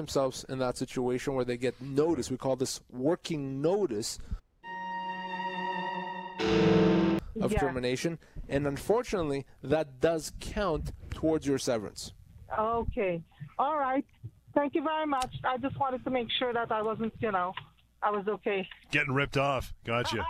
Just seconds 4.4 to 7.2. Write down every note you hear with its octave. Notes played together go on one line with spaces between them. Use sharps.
F#3 A#5
A1 D#3 F3 G3 E4 F#4 A4